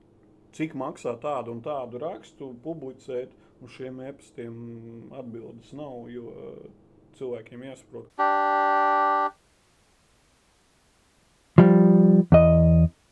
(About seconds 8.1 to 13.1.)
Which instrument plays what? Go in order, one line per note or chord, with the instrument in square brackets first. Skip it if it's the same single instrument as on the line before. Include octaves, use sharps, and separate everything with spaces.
[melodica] D4 G4
[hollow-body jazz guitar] F3 G3
E2 D#5